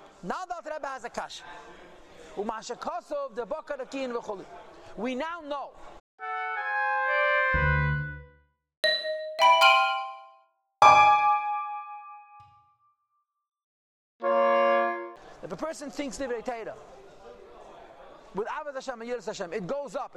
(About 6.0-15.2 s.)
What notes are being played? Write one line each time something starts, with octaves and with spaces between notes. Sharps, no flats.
A4 F#5
C5 G#5
D5
D2 B4
D#5
E5 G5 B5 D7
G5 C6 F6 D7 D#7 F#7
G#5 D6
A#3 F4 C#5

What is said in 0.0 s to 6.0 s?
Now the Rebbe has a kash. We now know